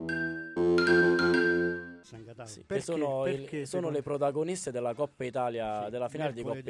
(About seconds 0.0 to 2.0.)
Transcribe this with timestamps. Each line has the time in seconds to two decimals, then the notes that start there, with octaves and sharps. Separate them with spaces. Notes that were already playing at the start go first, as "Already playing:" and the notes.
Already playing: E2
0.09 G6
0.56 F2
0.78 F6
0.87 F2 G6
1.02 F2
1.19 F2 F6
1.34 F2 G6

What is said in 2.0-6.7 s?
San Cataldo. Sì, perché, sono, il, sono le protagoniste della Coppa Italia, sì, della finale di Coppa